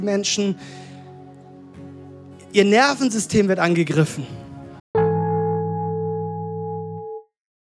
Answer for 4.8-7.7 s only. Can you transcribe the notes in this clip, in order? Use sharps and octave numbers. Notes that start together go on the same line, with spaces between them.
G#2 E3 A4 G#5